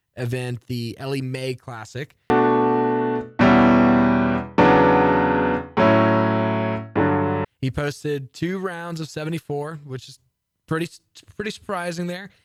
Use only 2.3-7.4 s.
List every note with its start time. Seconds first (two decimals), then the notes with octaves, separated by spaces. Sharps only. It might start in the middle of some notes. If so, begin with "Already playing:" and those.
Already playing: B2 A3 D4 F#4
3.39 E2 B2 G3 C#4 E4
4.58 E2 C#3 F#3 B3 D4
5.77 A2 F#3 C#4 E4
6.96 G2 D3 F#3